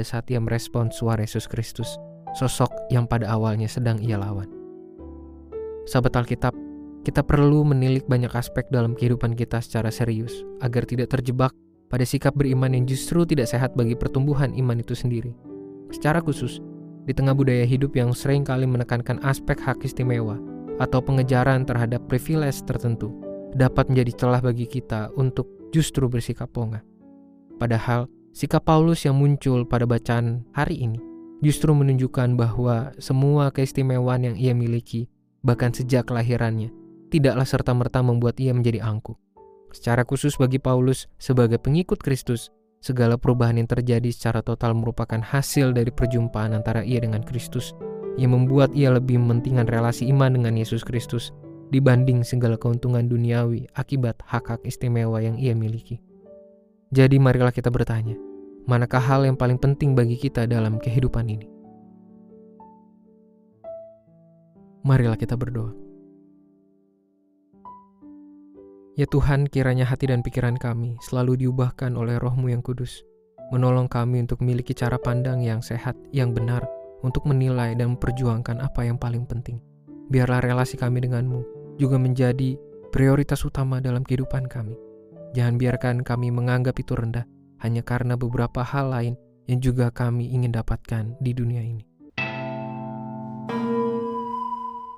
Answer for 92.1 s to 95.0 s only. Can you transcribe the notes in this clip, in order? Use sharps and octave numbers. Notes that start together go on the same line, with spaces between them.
A2 C3 E5
A#3 B5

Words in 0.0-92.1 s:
saat ia merespon suara Yesus Kristus, sosok yang pada awalnya sedang ia lawan. Sahabat Alkitab, kita perlu menilik banyak aspek dalam kehidupan kita secara serius agar tidak terjebak pada sikap beriman yang justru tidak sehat bagi pertumbuhan iman itu sendiri. Secara khusus, di tengah budaya hidup yang sering kali menekankan aspek hak istimewa atau pengejaran terhadap privilege tertentu, dapat menjadi celah bagi kita untuk justru bersikap ponga. Padahal, sikap Paulus yang muncul pada bacaan hari ini justru menunjukkan bahwa semua keistimewaan yang ia miliki, bahkan sejak kelahirannya, tidaklah serta-merta membuat ia menjadi angkuh. Secara khusus bagi Paulus sebagai pengikut Kristus, segala perubahan yang terjadi secara total merupakan hasil dari perjumpaan antara ia dengan Kristus yang membuat ia lebih mementingkan relasi iman dengan Yesus Kristus dibanding segala keuntungan duniawi akibat hak-hak istimewa yang ia miliki. Jadi marilah kita bertanya, manakah hal yang paling penting bagi kita dalam kehidupan ini? Marilah kita berdoa. Ya Tuhan, kiranya hati dan pikiran kami selalu diubahkan oleh rohmu yang kudus, menolong kami untuk memiliki cara pandang yang sehat, yang benar, untuk menilai dan memperjuangkan apa yang paling penting. Biarlah relasi kami denganmu juga menjadi prioritas utama dalam kehidupan kami. Jangan biarkan kami menganggap itu rendah hanya karena beberapa hal lain yang juga kami ingin dapatkan di dunia ini.